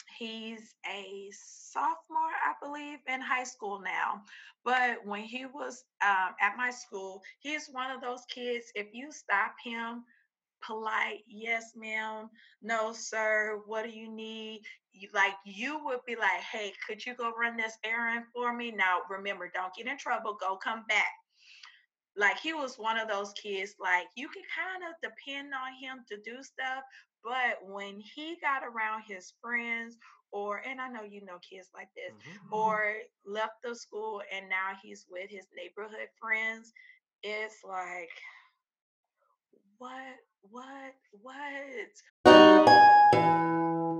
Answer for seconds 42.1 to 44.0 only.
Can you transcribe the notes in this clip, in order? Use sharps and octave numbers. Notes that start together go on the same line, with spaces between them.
G3 D#4 F#4
G#5
E3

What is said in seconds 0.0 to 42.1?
he's a sophomore, I believe, in high school now. But when he was um, at my school, he's one of those kids, if you stop him, polite, yes, ma'am, no, sir, what do you need? You, like you would be like, hey, could you go run this errand for me? Now, remember, don't get in trouble, go come back like he was one of those kids like you can kind of depend on him to do stuff but when he got around his friends or and i know you know kids like this mm-hmm. or left the school and now he's with his neighborhood friends it's like what what what